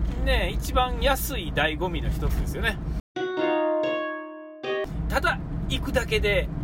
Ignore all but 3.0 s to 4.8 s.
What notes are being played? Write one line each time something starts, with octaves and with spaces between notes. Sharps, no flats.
F#4
D#4 F4 C#5
C#5
G4 C#5 D#5